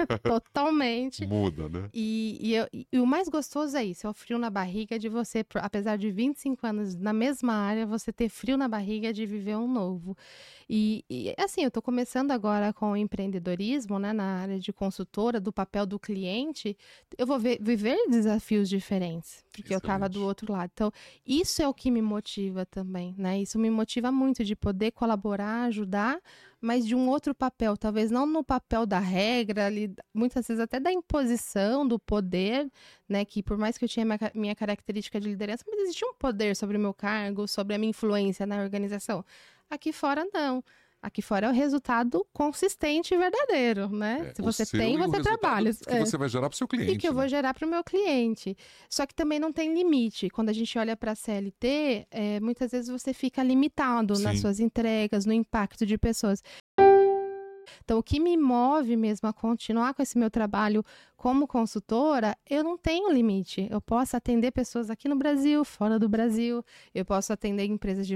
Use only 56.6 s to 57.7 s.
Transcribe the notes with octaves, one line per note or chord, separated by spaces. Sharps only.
G4